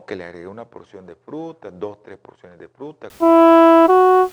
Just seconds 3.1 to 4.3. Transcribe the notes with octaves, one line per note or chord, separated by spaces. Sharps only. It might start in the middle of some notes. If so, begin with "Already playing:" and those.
E4
F#4